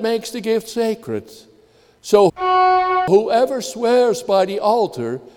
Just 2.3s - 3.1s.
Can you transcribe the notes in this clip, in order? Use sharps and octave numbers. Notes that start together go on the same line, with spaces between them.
F#4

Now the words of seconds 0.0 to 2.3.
makes the gift sacred? So